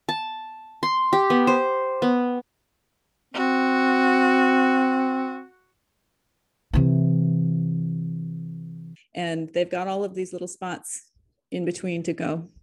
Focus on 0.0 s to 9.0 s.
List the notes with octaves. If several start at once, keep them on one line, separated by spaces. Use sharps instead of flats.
A5
C6
G4
B3
C5
B3
C4 F#4
C3 E3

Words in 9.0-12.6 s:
And they've got all of these little spots in between to go.